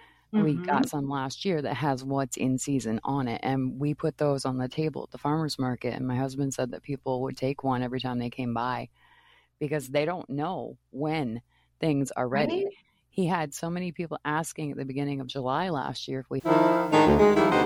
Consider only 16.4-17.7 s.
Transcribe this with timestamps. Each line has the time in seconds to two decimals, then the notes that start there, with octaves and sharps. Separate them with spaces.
16.46 D#3 F3 E4
16.93 A2 D#3 G#3 A3 D4 D#4
17.07 D2
17.19 G#3
17.36 D#3 F3 G3 E4
17.52 D2 B2 D#4 G4 C5 F#5